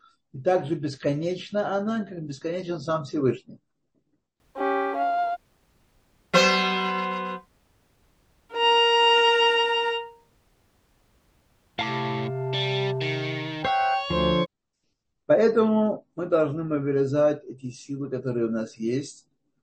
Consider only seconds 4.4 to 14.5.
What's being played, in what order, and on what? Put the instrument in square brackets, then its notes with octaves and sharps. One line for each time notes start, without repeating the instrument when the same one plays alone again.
[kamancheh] C#4 G4
F5
[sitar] F#3 B3 C5
[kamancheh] A#4 A#5
[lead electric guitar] A2 [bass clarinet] C3 [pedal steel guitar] F5 A5 D6
[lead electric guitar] G3
D#3
[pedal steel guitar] C5 E5 F#5 [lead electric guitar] C#5 [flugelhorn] G5
[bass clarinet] D2 [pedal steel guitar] D3 F3 [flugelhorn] C5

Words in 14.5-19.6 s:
Поэтому мы должны мобилизовать эти силы, которые у нас есть,